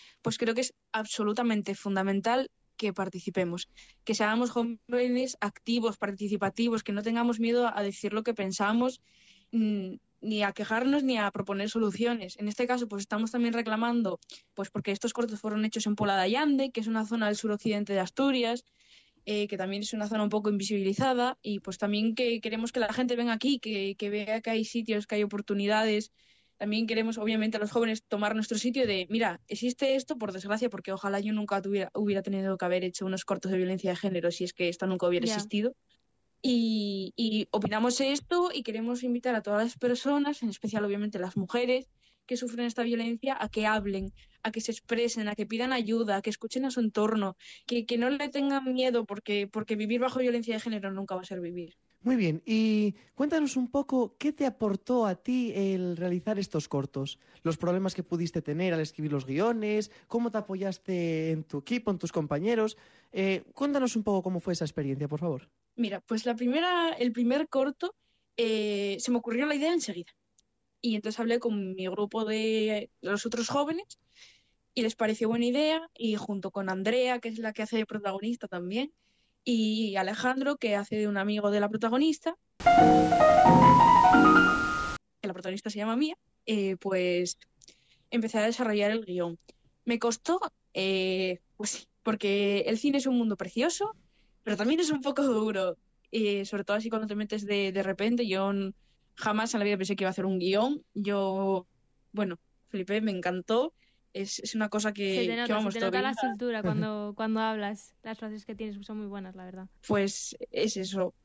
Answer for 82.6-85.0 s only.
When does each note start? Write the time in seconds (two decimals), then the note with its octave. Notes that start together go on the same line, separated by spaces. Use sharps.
82.66 F5
82.77 G#2 F3 A#3 F#5
83.11 F5
83.20 D#5
83.28 F5
83.37 F#5
83.45 F1 D#2 C#3 F3 B3 A#5
83.62 B5
83.80 A#5
83.87 B5
83.95 A#5
84.04 F#5
84.13 D#2 D#3 F#3 C#4 F6
84.25 D#6
84.36 F6
84.47 D#6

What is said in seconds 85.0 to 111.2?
que la protagonista se llama Mía, eh, pues empecé a desarrollar el guion. Me costó, eh, pues sí, porque el cine es un mundo precioso, pero también es un poco duro, y sobre todo así cuando te metes de, de repente. Yo jamás en la vida pensé que iba a hacer un guion. Yo, bueno, Felipe, me encantó es, una cosa que, se te nota, vamos, se te nota la soltura cuando, cuando hablas. Las frases que tienes son muy buenas, la verdad. Pues es eso.